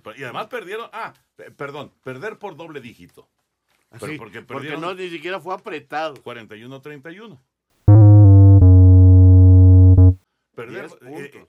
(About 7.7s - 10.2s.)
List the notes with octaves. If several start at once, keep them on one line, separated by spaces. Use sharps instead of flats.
G#2
A2
G#2
G2
F#2
F#2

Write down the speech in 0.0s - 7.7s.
partido. Y además perdieron. Ah, pe- perdón, perder por doble dígito. Pero Así, porque porque no ni siquiera fue apretado. 41-31.